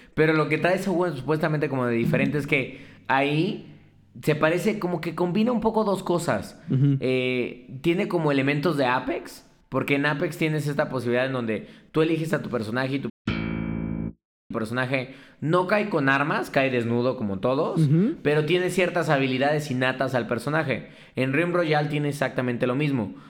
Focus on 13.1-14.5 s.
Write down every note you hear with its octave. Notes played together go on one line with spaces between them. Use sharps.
A1 D#2 G#2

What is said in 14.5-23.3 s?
personaje no cae con armas, cae desnudo como todos, pero tiene ciertas habilidades innatas al personaje. En Rim Royale tiene exactamente lo mismo.